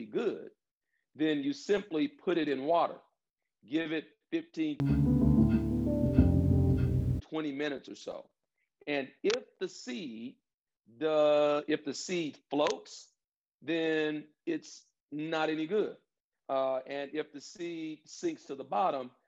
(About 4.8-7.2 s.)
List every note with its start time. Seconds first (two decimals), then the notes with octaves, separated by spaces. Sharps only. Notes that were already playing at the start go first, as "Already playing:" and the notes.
Already playing: C#3
4.89 D2
5.05 B3
5.21 D2
5.37 A2
5.53 A2
5.70 B3
5.86 D4
6.02 F1
6.18 F2
6.34 C#3
6.50 F1
6.66 B1
6.82 B1